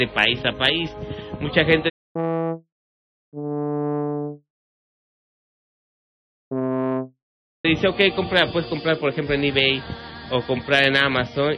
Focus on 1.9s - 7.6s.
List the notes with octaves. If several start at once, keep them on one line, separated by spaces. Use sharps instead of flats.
E3
D3
C3